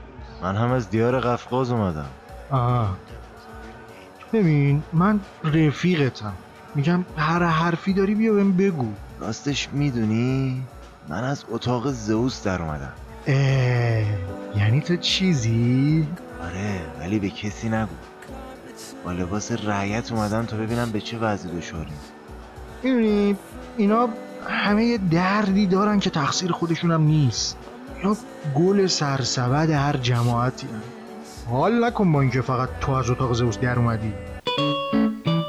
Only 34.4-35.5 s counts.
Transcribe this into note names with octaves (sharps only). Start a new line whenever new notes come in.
B4
D3 C#5
A3 C#4
E3 D5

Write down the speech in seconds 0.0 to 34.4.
من هم از دیار قفقاز اومدم. آه. ببین من رفیقتم. میگم هر حرفی داری بیا بهم بگو. راستش می‌دونی؟ من از اتاق زئوس در اومدم. اه، یعنی تو چیزی؟ آره ولی به کسی نگو. با لباس رعیت اومدم تا ببینم به چه وضعی دچاریم می‌دونی اینا همه دردی دارن که تقصیر خودشون هم نیست. اینا گل سرسبد هر جماعتی هن. حال نکن با اینکه فقط تو از اتاق زئوس در اومدی.